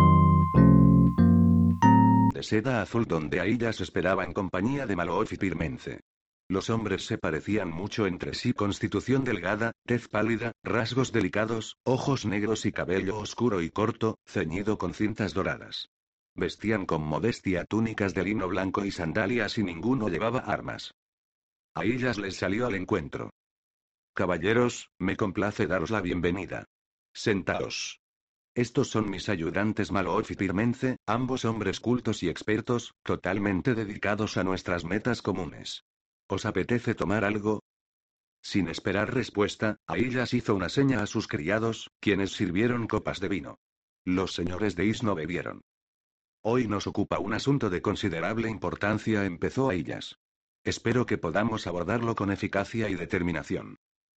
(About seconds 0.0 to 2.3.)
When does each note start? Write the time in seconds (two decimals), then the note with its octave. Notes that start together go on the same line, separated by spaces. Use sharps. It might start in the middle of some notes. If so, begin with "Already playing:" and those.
Already playing: F2 D#3 F#3 C6
0.54 C#2 C3 F3 A3 C#4
1.18 F#2 F3 A#3
1.82 A2 F#3 A3 C4 A#5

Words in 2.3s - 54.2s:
de seda azul donde Aillas esperaba en compañía de Maloof y Pirmence. Los hombres se parecían mucho entre sí, constitución delgada, tez pálida, rasgos delicados, ojos negros y cabello oscuro y corto, ceñido con cintas doradas. Vestían con modestia túnicas de lino blanco y sandalias y ninguno llevaba armas. A ellas les salió al encuentro. Caballeros, me complace daros la bienvenida. Sentaos. Estos son mis ayudantes Maloof y Pirmence, ambos hombres cultos y expertos, totalmente dedicados a nuestras metas comunes. ¿Os apetece tomar algo? Sin esperar respuesta, Aillas hizo una seña a sus criados, quienes sirvieron copas de vino. Los señores de Is no bebieron. Hoy nos ocupa un asunto de considerable importancia, empezó Aillas. Espero que podamos abordarlo con eficacia y determinación.